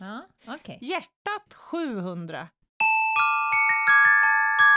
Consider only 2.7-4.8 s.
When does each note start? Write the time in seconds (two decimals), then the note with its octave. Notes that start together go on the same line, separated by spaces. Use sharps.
2.80 A5 E7
3.16 D6 F6 D#7
3.52 A5 C#7
3.69 A#6
3.87 D6 F6 G#6
4.05 A6
4.23 A5
4.59 D6 G#6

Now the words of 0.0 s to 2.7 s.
Ja, okej. Hjärtat 700